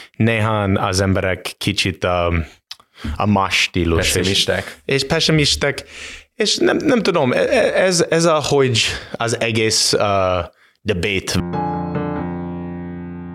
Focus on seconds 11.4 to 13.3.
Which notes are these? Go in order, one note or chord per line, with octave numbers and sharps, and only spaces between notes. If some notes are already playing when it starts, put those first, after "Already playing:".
Already playing: F2
D3 G#5
F2
D3
F2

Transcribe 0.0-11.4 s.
néhány az emberek kicsit um, a más stílus. Pessimisták. És, és pessimisták, és nem, nem tudom, e- e- ez, ez a, hogy az egész uh, debate